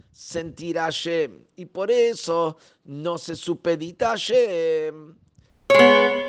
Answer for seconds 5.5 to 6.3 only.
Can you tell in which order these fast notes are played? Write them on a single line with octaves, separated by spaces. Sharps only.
C#5 G#3 B3